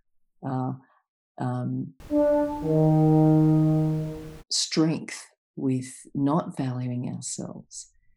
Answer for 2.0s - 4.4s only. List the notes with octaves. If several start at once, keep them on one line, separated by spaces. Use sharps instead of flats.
D4
D#3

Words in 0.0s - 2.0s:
uh, um,